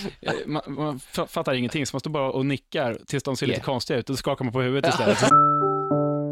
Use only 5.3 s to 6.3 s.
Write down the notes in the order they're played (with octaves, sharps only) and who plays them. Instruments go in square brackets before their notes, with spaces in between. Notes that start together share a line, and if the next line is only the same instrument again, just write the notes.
[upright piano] D3 [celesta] E6
[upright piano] G4
D3